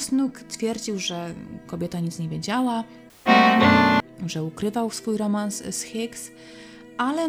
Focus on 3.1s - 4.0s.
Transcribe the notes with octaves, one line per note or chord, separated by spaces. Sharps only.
G3 A3 A#3 C4 D#4 F#4
F#2 B2 A3 D4 C6